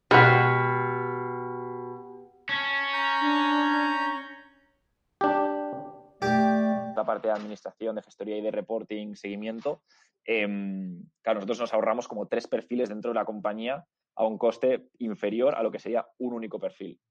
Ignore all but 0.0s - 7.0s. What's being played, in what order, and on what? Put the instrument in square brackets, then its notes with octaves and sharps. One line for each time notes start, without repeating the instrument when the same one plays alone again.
[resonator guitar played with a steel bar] B2 [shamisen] G#3 F#4 [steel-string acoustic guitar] G4 [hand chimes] F6 B6
[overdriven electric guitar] C#4 [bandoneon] A5
[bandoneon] A#5 G6
[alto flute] D4
[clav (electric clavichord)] D4 G4
[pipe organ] A3 D5 [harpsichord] G4